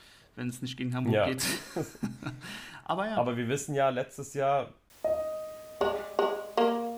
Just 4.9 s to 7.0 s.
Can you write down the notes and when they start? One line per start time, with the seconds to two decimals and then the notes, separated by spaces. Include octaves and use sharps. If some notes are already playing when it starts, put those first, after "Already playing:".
5.04 D#5
5.81 G#3 D5
6.19 G#3
6.57 A#3